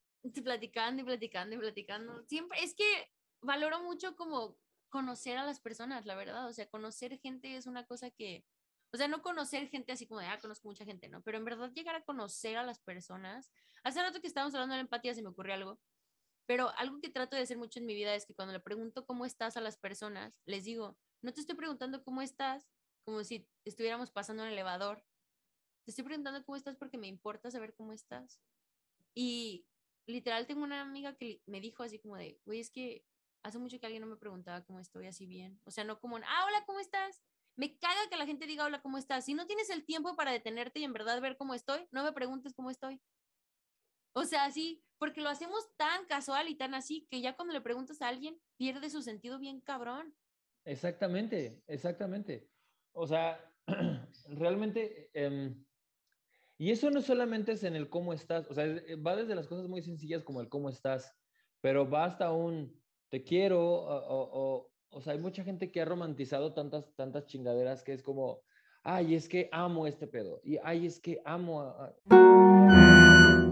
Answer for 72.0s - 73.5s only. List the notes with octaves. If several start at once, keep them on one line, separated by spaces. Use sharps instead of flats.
G3 A#3 F#4
E2 F3 F#6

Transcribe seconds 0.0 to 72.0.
Platicando y platicando y platicando. Siempre, es que valoro mucho como conocer a las personas, la verdad. O sea, conocer gente es una cosa que, o sea, no conocer gente así como de, ah, conozco mucha gente, ¿no? Pero en verdad llegar a conocer a las personas. Hace rato que estábamos hablando de la empatía, se me ocurrió algo. Pero algo que trato de hacer mucho en mi vida es que cuando le pregunto cómo estás a las personas, les digo, no te estoy preguntando cómo estás como si estuviéramos pasando el elevador. Te estoy preguntando cómo estás porque me importa saber cómo estás. Y literal tengo una amiga que me dijo así como de, güey, es que hace mucho que alguien no me preguntaba cómo estoy así bien. O sea, no como, ah, hola, ¿cómo estás? Me caga que la gente diga, hola, ¿cómo estás? Si no tienes el tiempo para detenerte y en verdad ver cómo estoy, no me preguntes cómo estoy. O sea, sí, porque lo hacemos tan casual y tan así que ya cuando le preguntas a alguien, pierde su sentido bien cabrón. Exactamente, exactamente. O sea, realmente, em, y eso no solamente es en el cómo estás, o sea, va desde las cosas muy sencillas como el cómo estás, pero va hasta un, te quiero, o, o, sea, hay mucha gente que ha romantizado tantas, tantas chingaderas que es como, ay, es que amo este pedo, y ay, es que amo,